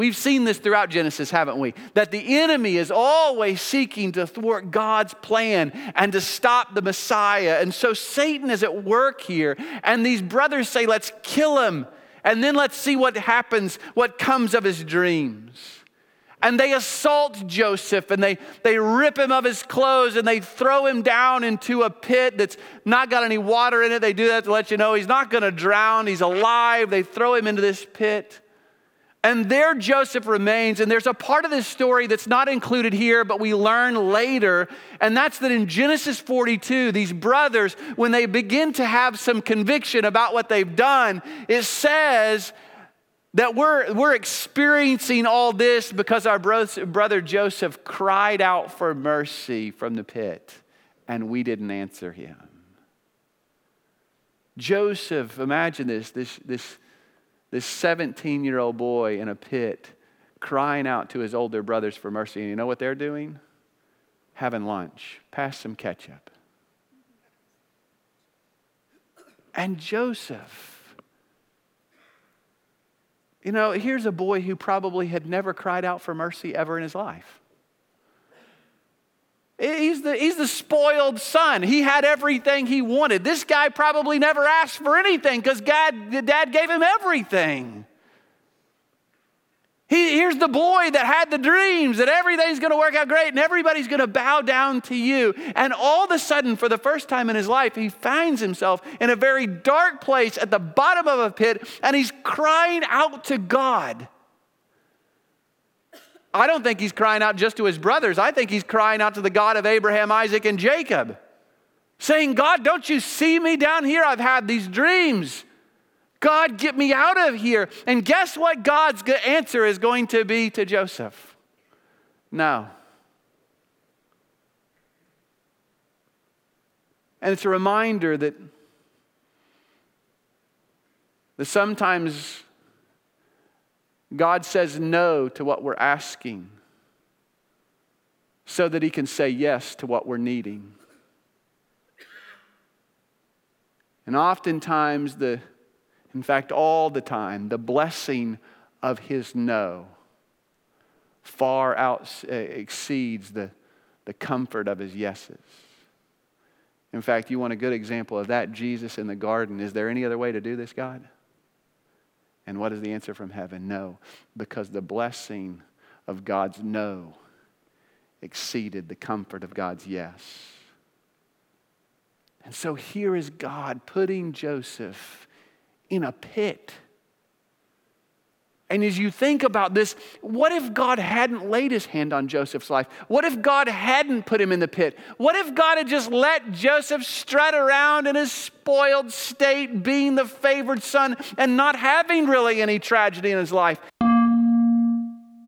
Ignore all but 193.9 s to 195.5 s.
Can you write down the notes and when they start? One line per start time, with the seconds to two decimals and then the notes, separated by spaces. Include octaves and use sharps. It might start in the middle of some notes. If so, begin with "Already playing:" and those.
194.01 A#3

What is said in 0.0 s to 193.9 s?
We've seen this throughout Genesis, haven't we? That the enemy is always seeking to thwart God's plan and to stop the Messiah. And so Satan is at work here. And these brothers say, let's kill him and then let's see what happens, what comes of his dreams. And they assault Joseph and they, they rip him of his clothes and they throw him down into a pit that's not got any water in it. They do that to let you know he's not to drown, he's alive. They throw him into this pit. And there Joseph remains. And there's a part of this story that's not included here, but we learn later. And that's that in Genesis 42, these brothers, when they begin to have some conviction about what they've done, it says that we're, we're experiencing all this because our brother Joseph cried out for mercy from the pit, and we didn't answer him. Joseph, imagine this, this, this this 17 year old boy in a pit crying out to his older brothers for mercy. And you know what they're doing? Having lunch. Pass some ketchup. And Joseph, you know, here's a boy who probably had never cried out for mercy ever in his life. He's the, he's the spoiled son. He had everything he wanted. This guy probably never asked for anything because God, dad gave him everything. He, here's the boy that had the dreams that everything's going to work out great and everybody's going to bow down to you. And all of a sudden, for the first time in his life, he finds himself in a very dark place at the bottom of a pit and he's crying out to God. I don't think he's crying out just to his brothers. I think he's crying out to the God of Abraham, Isaac, and Jacob, saying, God, don't you see me down here? I've had these dreams. God, get me out of here. And guess what God's answer is going to be to Joseph? No. And it's a reminder that, that sometimes God says no to what we're asking so that He can say yes to what we're needing. And oftentimes, the, in fact, all the time, the blessing of His no far out uh, exceeds the, the comfort of His yeses. In fact, you want a good example of that? Jesus in the garden. Is there any other way to do this, God? And what is the answer from heaven? No, because the blessing of God's no exceeded the comfort of God's yes. And so here is God putting Joseph in a pit and as you think about this, what if God hadn't laid his hand on Joseph's life? What if God hadn't put him in the pit? What if God had just let Joseph strut around in his spoiled state, being the favored son and not having really any tragedy in his life?